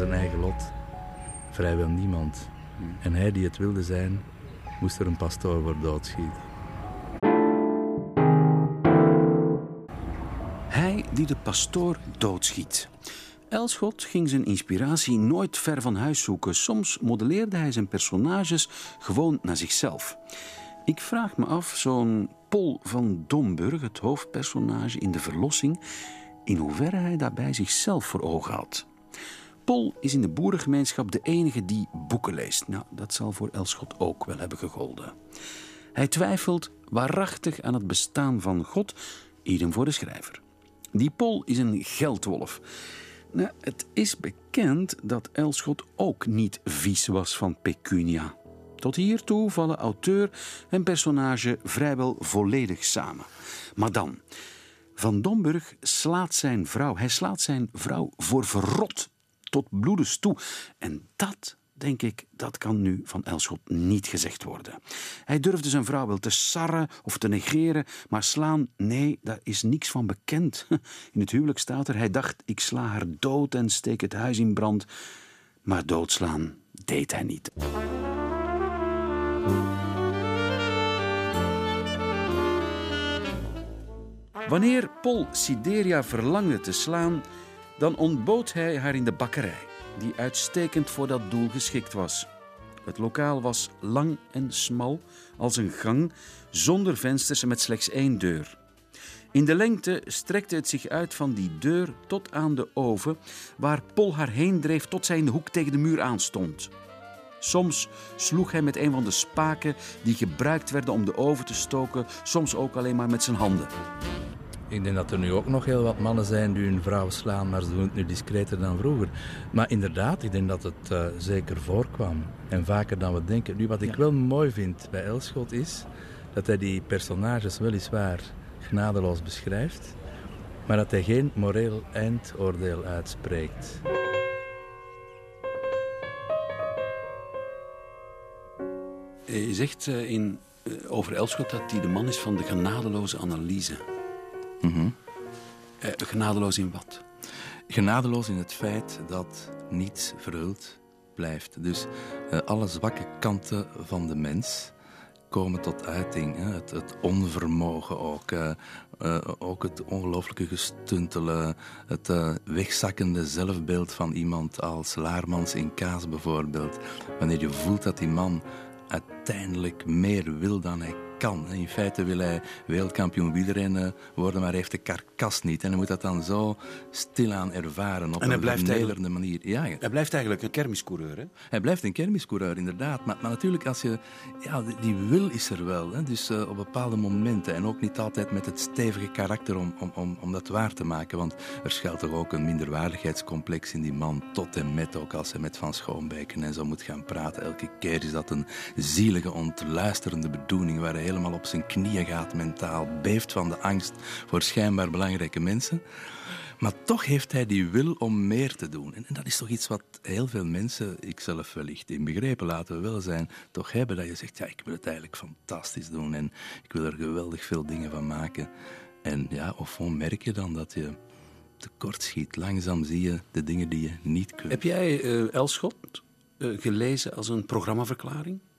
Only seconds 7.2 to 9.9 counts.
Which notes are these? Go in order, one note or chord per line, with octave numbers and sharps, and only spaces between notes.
G3 A3 D4 E4 F4
C3 D#3 G4 G#4
D3 E3 A#3 C4 E4 F#4